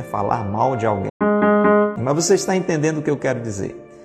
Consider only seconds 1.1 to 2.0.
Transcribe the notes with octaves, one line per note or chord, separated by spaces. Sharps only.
G#3
G#3
G#3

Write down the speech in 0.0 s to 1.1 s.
Falar mal de alguém.